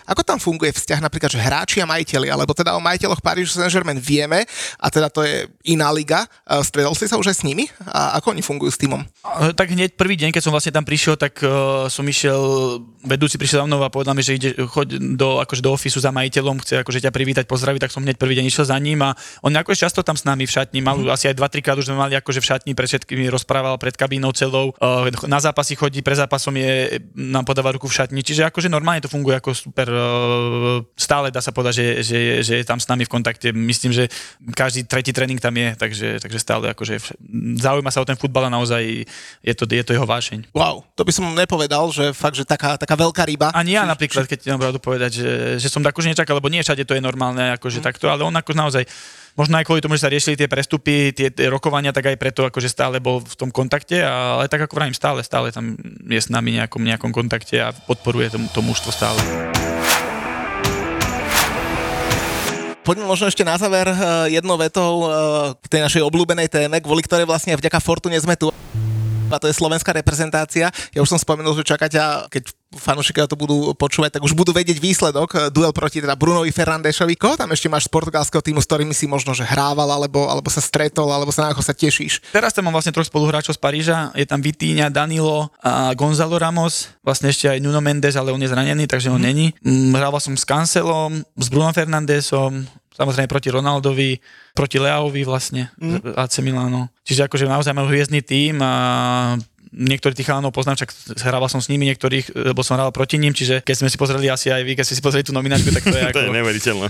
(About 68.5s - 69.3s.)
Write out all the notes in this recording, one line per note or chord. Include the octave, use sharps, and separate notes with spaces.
A2